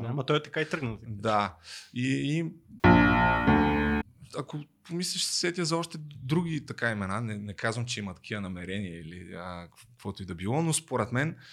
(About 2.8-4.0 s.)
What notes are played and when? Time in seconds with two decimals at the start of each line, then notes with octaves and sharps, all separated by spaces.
2.84 A#1
3.47 D2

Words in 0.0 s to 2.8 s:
Ама той е така и тръгнал. Да. И, и